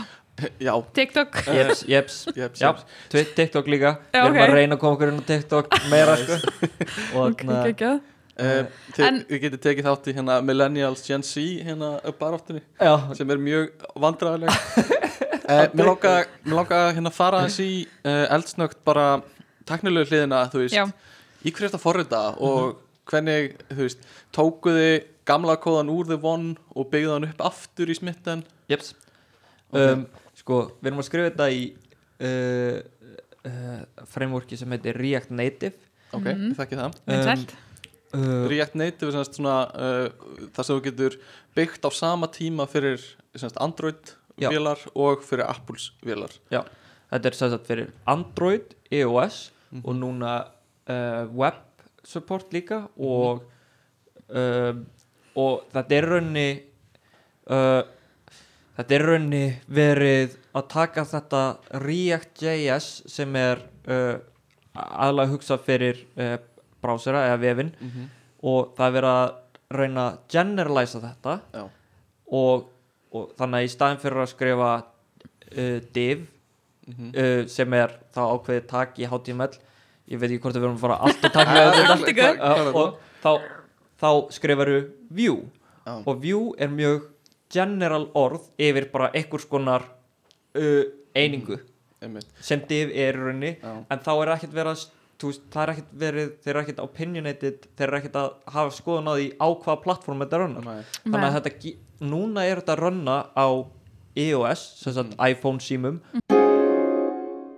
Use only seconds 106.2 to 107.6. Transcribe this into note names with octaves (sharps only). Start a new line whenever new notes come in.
C#4 D#4 F4 F#4 G#4 C5